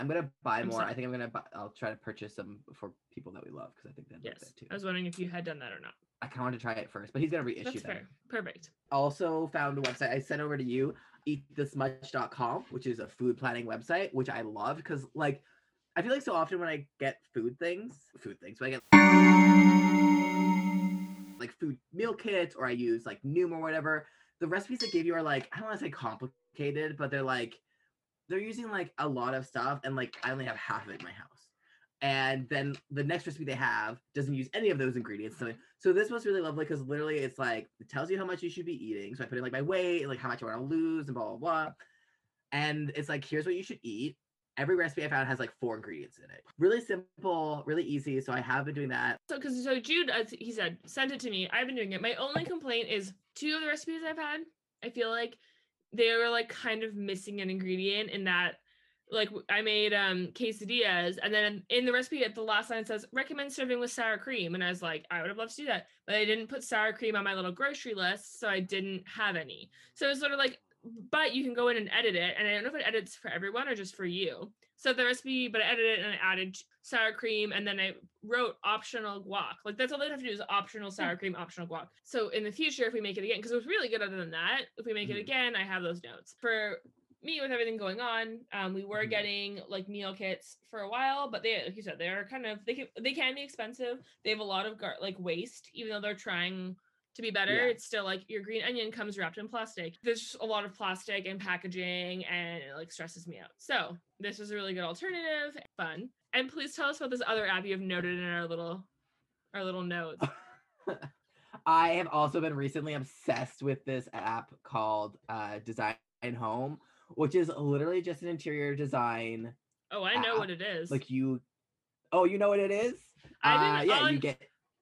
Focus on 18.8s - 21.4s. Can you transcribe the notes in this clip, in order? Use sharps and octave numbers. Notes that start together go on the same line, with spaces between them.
F#3 G3 D4 A#5 C7 C#7